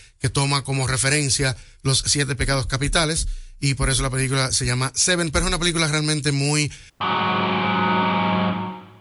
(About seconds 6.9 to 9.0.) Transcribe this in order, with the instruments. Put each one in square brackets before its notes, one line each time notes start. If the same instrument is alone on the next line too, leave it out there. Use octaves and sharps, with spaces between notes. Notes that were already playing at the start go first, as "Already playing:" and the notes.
[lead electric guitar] G#2 F#3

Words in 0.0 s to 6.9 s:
que toma como referencia los siete pecados capitales y por eso la película se llama Seven, pero es una película realmente muy,